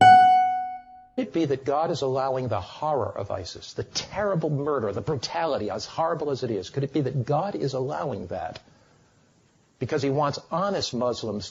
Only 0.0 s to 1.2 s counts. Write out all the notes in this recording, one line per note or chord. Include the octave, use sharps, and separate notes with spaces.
F#5